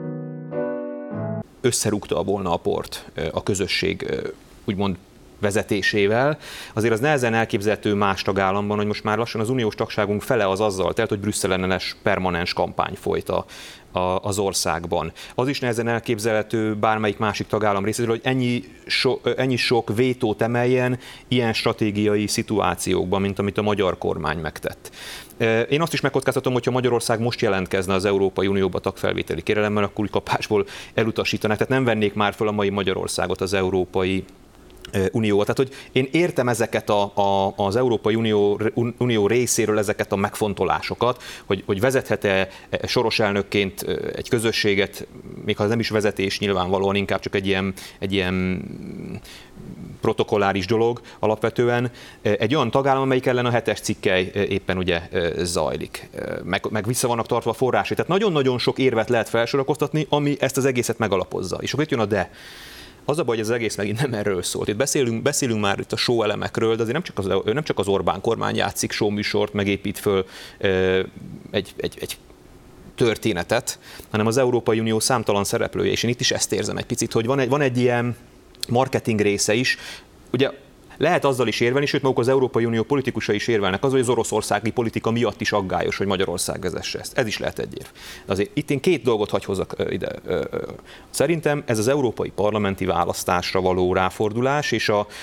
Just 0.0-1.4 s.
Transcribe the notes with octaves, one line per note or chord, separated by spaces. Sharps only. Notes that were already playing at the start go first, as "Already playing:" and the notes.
Already playing: D#3 F#3 B3
B3 D4 F#4 B4
A2 E3 G#3